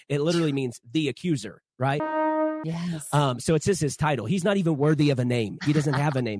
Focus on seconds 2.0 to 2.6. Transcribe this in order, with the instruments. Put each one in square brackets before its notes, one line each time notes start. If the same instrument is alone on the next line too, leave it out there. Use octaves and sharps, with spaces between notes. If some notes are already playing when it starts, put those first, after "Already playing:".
Already playing: [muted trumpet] D#4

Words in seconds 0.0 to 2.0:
It literally means the accuser, right?